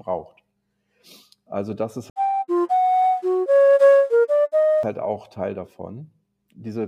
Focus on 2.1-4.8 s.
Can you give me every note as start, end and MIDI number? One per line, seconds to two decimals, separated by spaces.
2.17 2.41 79
2.49 2.64 65
2.70 3.13 78
3.23 3.46 66
3.47 3.76 73
3.80 4.00 73
4.11 4.23 70
4.29 4.44 74
4.53 4.80 75